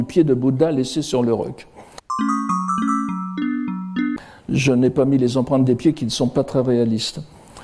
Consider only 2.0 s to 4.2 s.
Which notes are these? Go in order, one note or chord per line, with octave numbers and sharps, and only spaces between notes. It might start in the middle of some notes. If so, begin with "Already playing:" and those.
C6 D6
A3 C#4
C#6 D#6
F#3 C#6 D#6
D6 E6
A3 C#4
D6 E6
F#3
B3 D4
F#3
B3 D4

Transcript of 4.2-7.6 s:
Je n'ai pas mis les empreintes des pieds qui ne sont pas très réalistes.